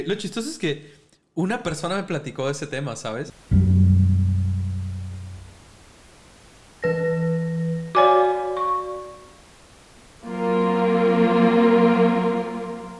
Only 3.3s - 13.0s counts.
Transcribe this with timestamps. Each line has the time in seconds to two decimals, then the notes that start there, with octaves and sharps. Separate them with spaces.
3.51 B1 F#2 F#3 G3
6.83 E3 B4 A#6
7.95 F#4 C#5 D5 F5 G#5 D6
8.57 C#6
10.24 F#3 A#3 C4 F4 A#4